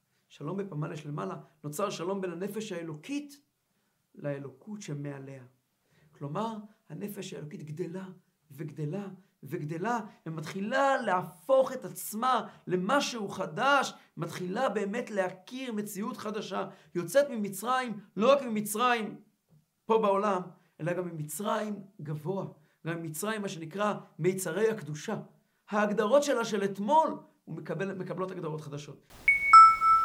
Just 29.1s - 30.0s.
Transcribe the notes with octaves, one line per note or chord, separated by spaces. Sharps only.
C#7
E6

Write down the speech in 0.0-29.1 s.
שלום בפמליה שלמעלה, נוצר שלום בין הנפש האלוקית לאלוקות שמעליה. כלומר, הנפש האלוקית גדלה וגדלה וגדלה, ומתחילה להפוך את עצמה למשהו חדש, מתחילה באמת להכיר מציאות חדשה, יוצאת ממצרים, לא רק ממצרים פה בעולם, אלא גם ממצרים גבוה, גם ממצרים מה שנקרא מיצרי הקדושה. ההגדרות שלה של אתמול, הוא מקבל, מקבלות הגדרות חדשות.